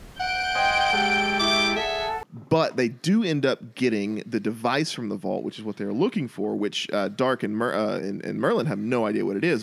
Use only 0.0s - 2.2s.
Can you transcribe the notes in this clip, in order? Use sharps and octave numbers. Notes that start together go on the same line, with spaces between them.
F#5 G6 D7
C5 D#5 G5 G#5
G#3 G4 A4
E4 E5 D6
G#4 A4 E5 F#5 A5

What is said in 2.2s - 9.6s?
But they do end up getting the device from the vault, which is what they're looking for. Which uh, Darhk and, Mer- uh, and and Merlyn have no idea what it is,